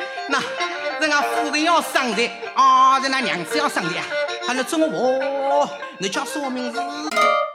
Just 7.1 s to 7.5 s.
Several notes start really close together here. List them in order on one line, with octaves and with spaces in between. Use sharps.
F5 D#5 D5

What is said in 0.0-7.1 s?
那人家夫人要生的，啊，人家娘子要生的啊，还能做我你叫什么名字？